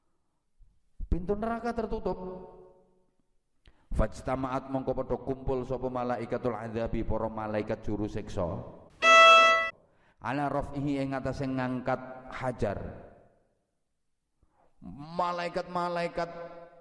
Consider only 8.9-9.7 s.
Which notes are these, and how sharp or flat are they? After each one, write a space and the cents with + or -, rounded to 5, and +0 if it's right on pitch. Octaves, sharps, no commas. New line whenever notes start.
C#5 +0 E5 +0